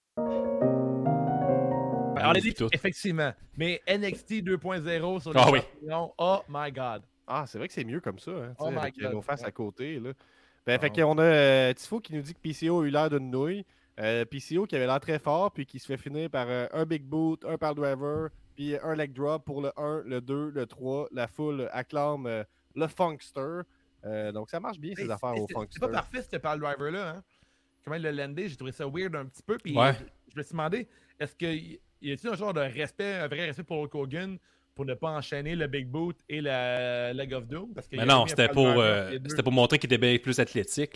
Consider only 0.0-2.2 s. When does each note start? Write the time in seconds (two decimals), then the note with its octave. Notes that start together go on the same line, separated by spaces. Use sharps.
0.17 A#3 D#5
0.26 C#5
0.35 C5
0.44 C#5
0.61 C3 D#5
1.05 D#3 F5
1.27 F#5
1.41 C#5
1.48 C3 C5
1.71 A#5
1.92 A#3 F#5